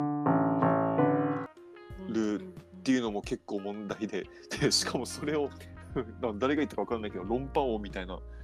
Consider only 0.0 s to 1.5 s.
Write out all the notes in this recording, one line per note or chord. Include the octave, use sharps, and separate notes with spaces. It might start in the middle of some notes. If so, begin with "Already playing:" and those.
Already playing: D3
A1
A1
D3 B4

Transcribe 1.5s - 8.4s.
るっていうのも結構問題で、でしかもそれを、な誰が言ったか分かんないけど、論破王みたいな、